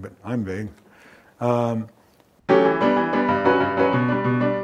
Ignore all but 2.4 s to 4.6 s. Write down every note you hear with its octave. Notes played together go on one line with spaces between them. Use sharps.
F#3 A3 C#4 G4
E3
G3 B3 D4
E3
G3 B3 D4
G2
F#3 C#4 F#4 B4
G2
F#3 C#4 F#4 B4
B2
G3 D4
B2
G3 D4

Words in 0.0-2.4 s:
but I'm vague. Um,